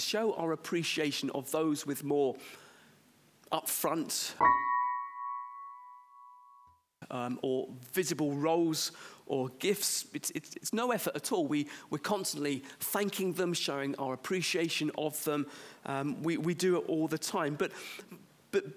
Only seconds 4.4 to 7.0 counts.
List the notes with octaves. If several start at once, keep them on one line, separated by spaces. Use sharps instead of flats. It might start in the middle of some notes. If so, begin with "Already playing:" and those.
B5 C#6 A#6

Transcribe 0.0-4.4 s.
show our appreciation of those with more upfront